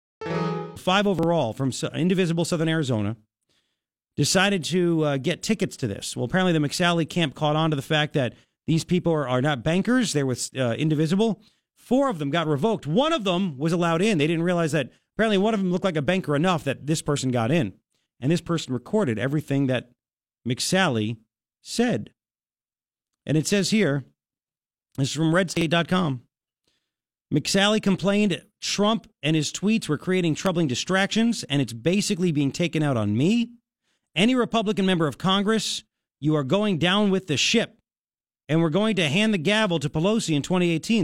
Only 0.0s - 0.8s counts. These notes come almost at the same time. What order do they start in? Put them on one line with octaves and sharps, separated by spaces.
A4 E3 F#3 G#4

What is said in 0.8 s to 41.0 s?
five overall from Indivisible Southern Arizona, decided to uh, get tickets to this. Well, apparently, the McSally camp caught on to the fact that these people are, are not bankers, they're with uh, Indivisible. Four of them got revoked. One of them was allowed in. They didn't realize that apparently one of them looked like a banker enough that this person got in. And this person recorded everything that McSally said. And it says here, this is from redstate.com. McSally complained Trump and his tweets were creating troubling distractions, and it's basically being taken out on me. Any Republican member of Congress, you are going down with the ship. And we're going to hand the gavel to Pelosi in 2018.